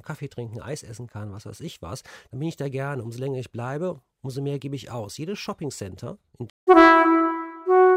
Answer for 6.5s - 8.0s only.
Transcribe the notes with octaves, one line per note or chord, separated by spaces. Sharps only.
F#4
E4
F#4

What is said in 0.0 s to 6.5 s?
einen Kaffee trinken, Eis essen kann, was weiß ich was, dann bin ich da gerne. Umso länger ich bleibe, umso mehr gebe ich aus. Jedes Shoppingcenter